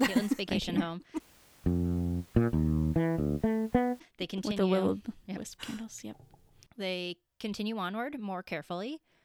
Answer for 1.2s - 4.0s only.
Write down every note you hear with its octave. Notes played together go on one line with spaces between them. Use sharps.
F2
A#2
D#2
E3
D2
A3
B3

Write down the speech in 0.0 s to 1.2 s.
Caitlin's vacation home,